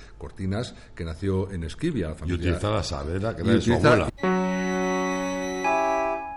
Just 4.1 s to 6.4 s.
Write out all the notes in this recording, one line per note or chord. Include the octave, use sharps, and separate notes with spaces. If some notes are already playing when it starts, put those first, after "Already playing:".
F#3 C#4 F#4 B6
E4 G4 G#5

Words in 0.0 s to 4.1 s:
Cortinas, que nació en Esquivia, la Y familia. utiliza la Saavedra, que y era de su utiliza, abuela.